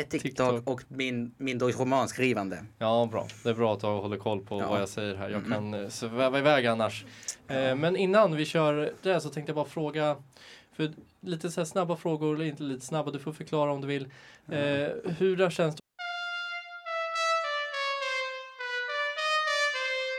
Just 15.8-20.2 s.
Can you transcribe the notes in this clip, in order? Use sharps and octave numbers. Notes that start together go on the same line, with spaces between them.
F5
E5
E5
D5
C#5
C5
B4
D5
D#5
D5
C5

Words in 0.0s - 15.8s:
är TikTok, TikTok. och min, min romanskrivande. Ja, bra. Det är bra att jag håller koll på Ja. vad jag säger här. Jag Mm. kan eh, sväva iväg annars. Eh, men innan vi kör det så tänkte jag bara fråga för lite så snabba frågor, eller inte lite snabba, du får förklara om du vill. Eh, hur det känns